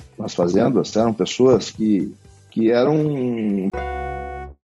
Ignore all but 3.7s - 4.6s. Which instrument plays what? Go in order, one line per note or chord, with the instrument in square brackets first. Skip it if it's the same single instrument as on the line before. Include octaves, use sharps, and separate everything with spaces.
[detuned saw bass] C#2 [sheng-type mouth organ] F#4 [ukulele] B4 F5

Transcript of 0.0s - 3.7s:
nas fazendas eram pessoas que, que eram